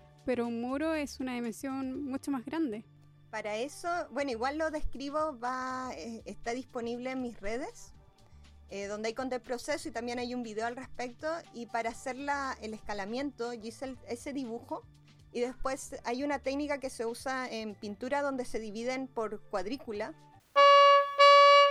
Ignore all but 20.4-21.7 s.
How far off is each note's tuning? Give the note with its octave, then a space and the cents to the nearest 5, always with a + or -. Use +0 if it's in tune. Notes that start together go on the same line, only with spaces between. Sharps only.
C#5 +35
C#5 +45